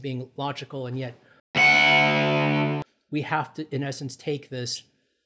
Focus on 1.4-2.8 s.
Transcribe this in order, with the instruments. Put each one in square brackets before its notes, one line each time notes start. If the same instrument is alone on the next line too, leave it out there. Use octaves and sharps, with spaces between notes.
[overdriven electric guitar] D2 F#5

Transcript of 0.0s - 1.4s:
being logical, and yet